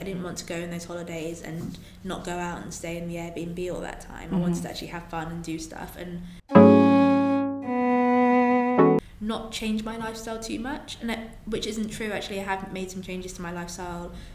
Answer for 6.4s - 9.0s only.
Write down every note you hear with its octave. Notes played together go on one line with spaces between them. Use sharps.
G#2 F#3 A3 C#4 E4 G#4
B3
E3 G#3 C#4 F#4 A4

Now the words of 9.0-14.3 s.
not change my lifestyle too much. And it, which isn't true actually. I have made some changes to my lifestyle.